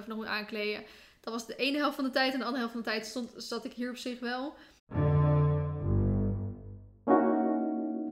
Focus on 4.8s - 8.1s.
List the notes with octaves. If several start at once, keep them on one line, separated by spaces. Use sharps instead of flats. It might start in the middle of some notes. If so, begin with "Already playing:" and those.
F2 D3
G1
A#3 C#4 D#4 E4 F#4